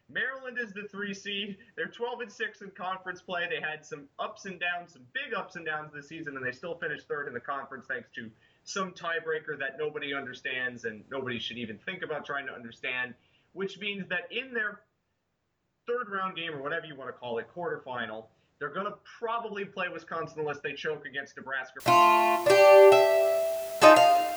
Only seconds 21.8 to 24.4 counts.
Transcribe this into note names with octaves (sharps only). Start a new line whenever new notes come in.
A3 F4
D4 G4
E5
D#4 F4 G#4 A4
F5